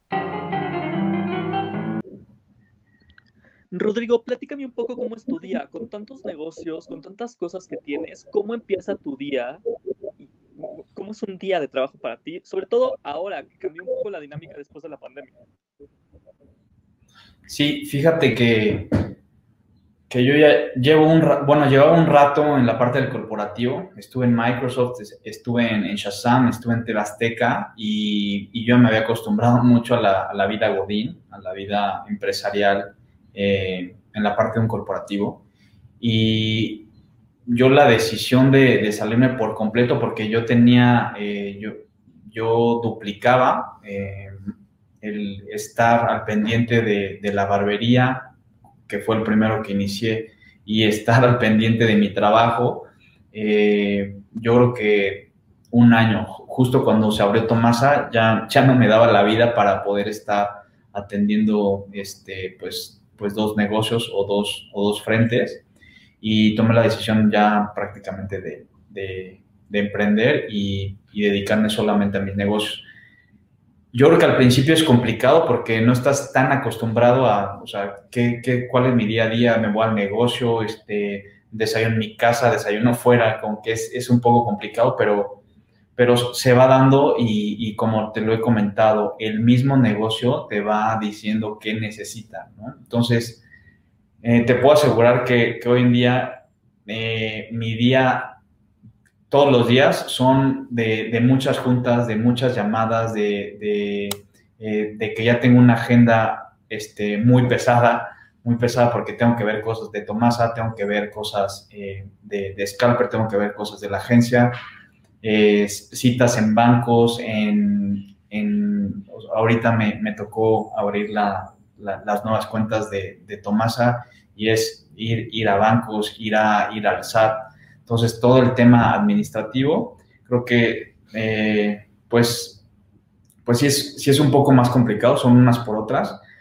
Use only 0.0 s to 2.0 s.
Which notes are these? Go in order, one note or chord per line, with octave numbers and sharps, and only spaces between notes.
F#2 D3 F3 G4
G#4
F#2 D3 F3 G4
F#4
F4
D#4
G#2 E3 G3 E4
F4
F4
G#2 E3 F#4
G4
A2 E3 G#3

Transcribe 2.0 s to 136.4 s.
Rodrigo, platícame un poco cómo es tu día, con tantos negocios, con tantas cosas que tienes, ¿cómo empieza tu día? ¿Cómo es un día de trabajo para ti? Sobre todo ahora que cambió un poco la dinámica después de la pandemia. Sí, fíjate que que yo ya llevo un, bueno, llevaba un rato en la parte del corporativo, estuve en Microsoft, estuve en, Shazam, estuve en Tebasteca y, y, yo me había acostumbrado mucho a la, a la, vida godín, a la vida empresarial eh, en la parte de un corporativo. Y yo la decisión de, de salirme por completo, porque yo tenía, eh, yo, yo duplicaba eh, el estar al pendiente de, de la barbería, que fue el primero que inicié, y estar al pendiente de mi trabajo, eh, yo creo que un año, justo cuando se abrió Tomasa, ya, ya no me daba la vida para poder estar atendiendo este, pues, pues dos negocios o dos, o dos frentes y tomé la decisión ya prácticamente de, de, emprender y, y, dedicarme solamente a mis negocios. Yo creo que al principio es complicado porque no estás tan acostumbrado a, o sea, ¿qué, qué, cuál es mi día a día? Me voy al negocio, este, desayuno en mi casa, desayuno fuera, con que es, es un poco complicado, pero, pero se va dando y, y, como te lo he comentado, el mismo negocio te va diciendo qué necesita, ¿no? Entonces, eh, te puedo asegurar que, que hoy en día eh, mi día todos los días son de, muchas juntas, de muchas llamadas, de, eh, de, que ya tengo una agenda este, muy pesada, muy pesada porque tengo que ver cosas de Tomasa, tengo que ver cosas eh, de, Scalper, tengo que ver cosas de la agencia, citas en bancos, en, ahorita me, tocó abrir la, las nuevas cuentas de, Tomasa y es ir, ir a bancos, ir, a, ir al SAT, entonces, todo el tema administrativo, creo que, eh, pues, pues sí es, sí es un poco más complicado, son unas por otras,